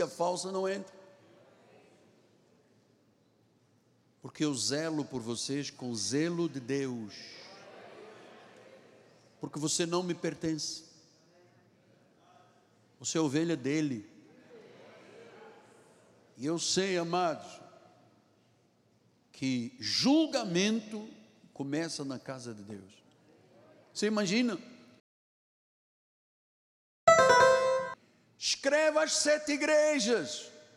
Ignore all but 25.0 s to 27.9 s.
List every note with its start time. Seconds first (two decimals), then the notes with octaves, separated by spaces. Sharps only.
27.08 E5
27.19 C5
27.29 B4
27.40 C5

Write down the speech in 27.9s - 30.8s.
Escreva as sete igrejas,